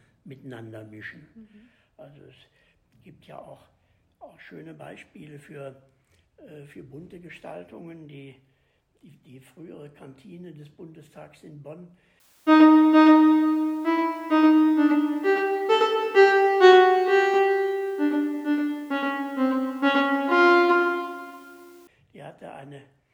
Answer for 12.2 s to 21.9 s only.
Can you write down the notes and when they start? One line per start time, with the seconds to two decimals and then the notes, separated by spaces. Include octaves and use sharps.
12.48 D#4
12.94 D#4
13.85 E4
14.31 D#4
14.77 D4
15.24 G4
15.69 A4
16.15 G4
16.61 F#4
17.08 G4
17.99 D4
18.45 D4
18.90 C#4
19.37 C4
19.83 C#4
20.29 F4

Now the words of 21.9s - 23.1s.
die hatte eine,